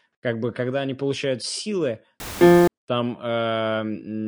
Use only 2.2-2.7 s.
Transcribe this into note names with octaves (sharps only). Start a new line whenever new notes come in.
F3